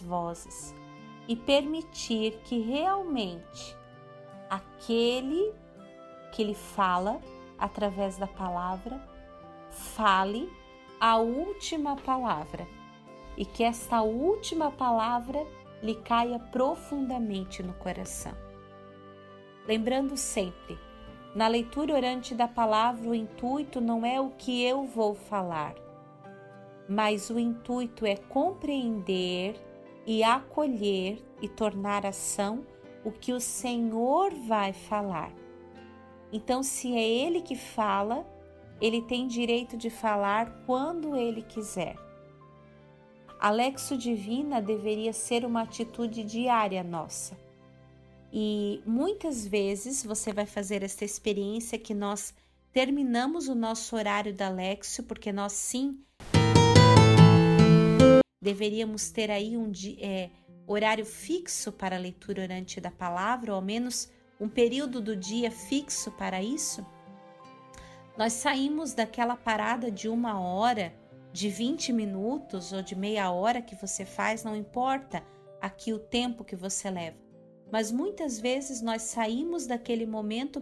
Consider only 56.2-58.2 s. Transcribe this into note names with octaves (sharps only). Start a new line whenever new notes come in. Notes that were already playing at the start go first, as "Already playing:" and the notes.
A2 A#4
A#4
A2 B4
A4
E3 A4
A3
C4